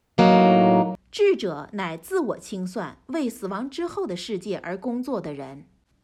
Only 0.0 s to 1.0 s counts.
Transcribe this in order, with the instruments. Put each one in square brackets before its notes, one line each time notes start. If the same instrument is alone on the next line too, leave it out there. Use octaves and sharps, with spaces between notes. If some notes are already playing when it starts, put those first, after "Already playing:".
[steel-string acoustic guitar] A2 F#3 A#3 D#4